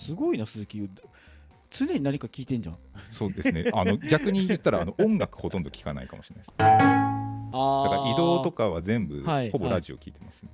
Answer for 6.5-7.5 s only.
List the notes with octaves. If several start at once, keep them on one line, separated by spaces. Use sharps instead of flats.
A2
C#4